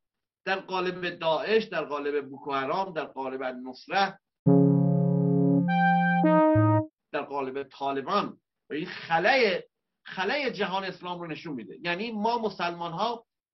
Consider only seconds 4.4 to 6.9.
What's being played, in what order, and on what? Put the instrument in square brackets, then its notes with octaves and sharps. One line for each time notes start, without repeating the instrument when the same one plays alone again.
[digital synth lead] C#3 [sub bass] F3
[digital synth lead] G5
D#4
[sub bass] A2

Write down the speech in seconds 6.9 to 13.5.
در قالب طالبان. و این خلای خلای جهان اسلام رو نشون میده. یعنی ما مسلمان ها